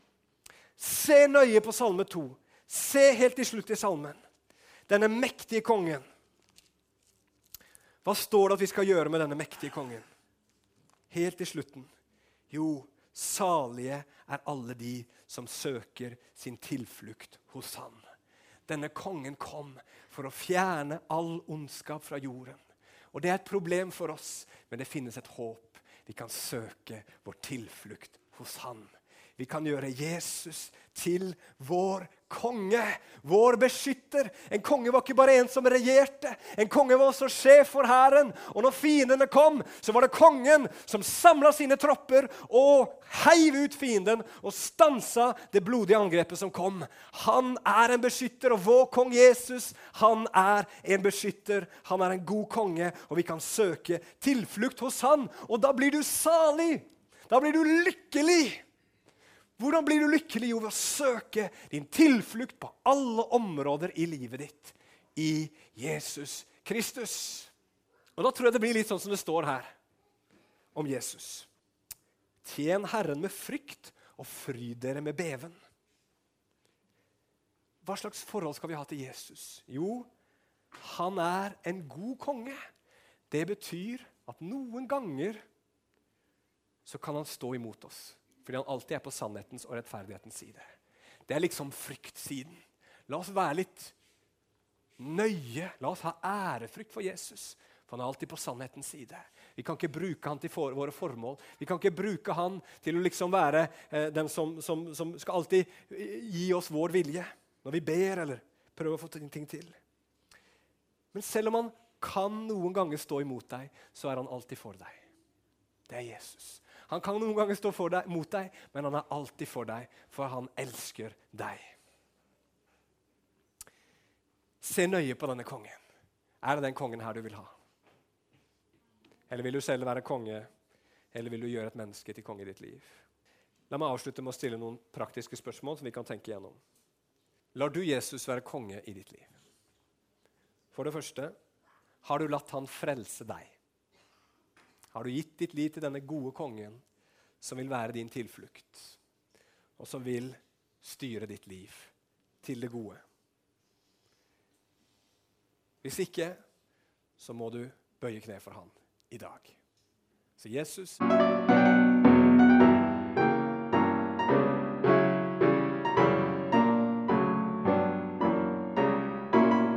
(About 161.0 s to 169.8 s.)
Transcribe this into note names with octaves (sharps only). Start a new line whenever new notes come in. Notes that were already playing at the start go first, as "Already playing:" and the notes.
Already playing: A#2 F#3 C#4
E5
D5
B2 F#3 B3 D4 F#5
G5
F#5
E2 B2 F#3 B3
F#5
G5
G2 E3 B3 E4 A#5
C#3 E3 A#3 G5
G2 E3 A#3 C#4 A#5
A#5
C#2 C#3 G3 B3 D4 B5
C#3 F#3 C#4 E4
C#3 E3 G3 C#4
A#5
F#2 C#3 E3 G3 B5
A#2 A#3 D4 A#5
D2 C#3 F#3 B5
G2 F#3 B3 D4
F#2 E3 A#3 D4 B5
C#2 C#3 G3 A#5
A#2 A#3 C#4 E4 B5
B5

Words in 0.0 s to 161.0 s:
Se nøye på Salme 2. Se helt til slutt i salmen. Denne mektige kongen. Hva står det at vi skal gjøre med denne mektige kongen? Helt til slutten. Jo, salige er alle de som søker sin tilflukt hos Han. Denne kongen kom for å fjerne all ondskap fra jorden. Og Det er et problem for oss, men det finnes et håp. Vi kan søke vår tilflukt hos Han. Vi kan gjøre Jesus til vår konge, vår beskytter. En konge var ikke bare en som regjerte. En konge var også sjef for hæren. Og når fiendene kom, så var det kongen som samla sine tropper og heiv ut fienden og stansa det blodige angrepet som kom. Han er en beskytter, og vår kong Jesus han er en beskytter. Han er en god konge, og vi kan søke tilflukt hos han. Og da blir du salig. Da blir du lykkelig. Hvordan blir du lykkelig? Jo, ved å søke din tilflukt på alle områder i livet ditt i Jesus Kristus. Og Da tror jeg det blir litt sånn som det står her om Jesus. Tjen Herren med frykt og fryd dere med beven. Hva slags forhold skal vi ha til Jesus? Jo, han er en god konge. Det betyr at noen ganger så kan han stå imot oss. Fordi han alltid er på sannhetens og rettferdighetens side. Det er liksom fryktsiden. La oss være litt nøye. La oss ha ærefrykt for Jesus. For han er alltid på sannhetens side. Vi kan ikke bruke han til for, våre formål. Vi kan ikke bruke han til å liksom være eh, den som, som, som, skal alltid eh, gi oss vår vilje når vi ber eller prøver å få ting til. Men selv om han kan noen ganger stå imot deg, så er han alltid for deg. Det er Jesus. Han kan noen ganger stå deg, mot deg, men han er alltid for deg, for han elsker deg. Se nøye på denne kongen. Er det den kongen her du vil ha? Eller vil du selv være konge, eller vil du gjøre et menneske til konge i ditt liv? La meg avslutte med å stille noen praktiske spørsmål som vi kan tenke igjennom. Lar du Jesus være konge i ditt liv? For det første, har du latt han frelse deg? Har du gitt ditt liv til denne gode kongen, som vil være din tilflukt, og som vil styre ditt liv til det gode? Hvis ikke, så må du bøye kne for han i dag. Så Jesus,